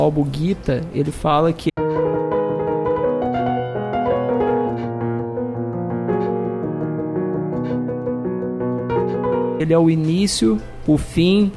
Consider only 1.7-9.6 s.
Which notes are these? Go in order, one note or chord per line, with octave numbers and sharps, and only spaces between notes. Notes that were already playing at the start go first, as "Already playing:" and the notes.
D#3 A#4
D#3 B4
G#4
D#3 A#4
G#3 B4
D#3
G#4
D#3 A#4
D#3 B4
B4
B3 C#5
B2 F#5
B2 F5
F#5
B3
G#3
B2 F5
B4
B2 C#5
B3 A#4
G#4
B3 A#4
A#2
A#2
A#2
A#2
B3
A#2
F3
A#2
F#3 G#4
A#3
F#3
D#3
D#3
D#3
F#3
D#3
B2
B3
B3
B3
F#3
B3
B2
B2
A#4
F#3 G#4
B2 G#4
B4
B2 A#4